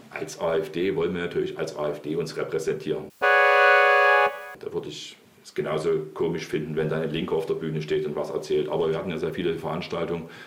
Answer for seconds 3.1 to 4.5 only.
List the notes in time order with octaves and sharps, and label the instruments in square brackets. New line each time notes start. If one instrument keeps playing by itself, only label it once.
[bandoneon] G#4 B4 C#5 D5 F#5 G#5